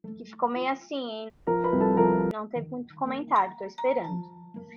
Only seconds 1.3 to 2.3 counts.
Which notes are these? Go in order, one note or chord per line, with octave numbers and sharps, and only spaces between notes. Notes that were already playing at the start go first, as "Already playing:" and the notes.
F3 A#4 A#5
B4 B5
C2
A4 A5
F3 A#4 A#5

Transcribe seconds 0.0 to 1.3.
que ficou meio assim, hein?